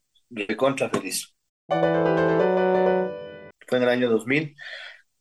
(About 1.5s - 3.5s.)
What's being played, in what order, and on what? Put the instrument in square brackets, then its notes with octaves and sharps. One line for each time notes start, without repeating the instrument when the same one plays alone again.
[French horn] E3 [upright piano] D5 F#5
[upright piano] B4 D5
A4 C5
G4 B4
A4 C5
A4 C5
[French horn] F#3 [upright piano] B4 D5
[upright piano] B4 D5
B4 D5
B4 D5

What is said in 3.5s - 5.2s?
Fue en el año 2000,